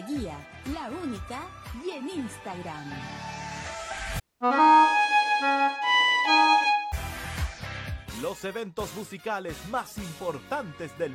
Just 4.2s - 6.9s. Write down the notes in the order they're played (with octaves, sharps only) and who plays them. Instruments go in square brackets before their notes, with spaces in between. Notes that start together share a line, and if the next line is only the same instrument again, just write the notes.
[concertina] B3
C#4
[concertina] D#4 [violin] G#5
[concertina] C#4
[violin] B5
[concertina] D#4 [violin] G#5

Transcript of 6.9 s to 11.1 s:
Los eventos musicales más importantes del